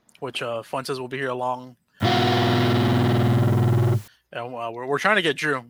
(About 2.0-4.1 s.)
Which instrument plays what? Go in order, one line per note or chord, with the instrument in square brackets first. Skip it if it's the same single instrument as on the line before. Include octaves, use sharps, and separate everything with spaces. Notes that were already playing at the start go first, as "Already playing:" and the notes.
[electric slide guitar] G#2 B2 F4 F#4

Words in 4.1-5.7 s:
and uh, we're, we're trying to get Drew.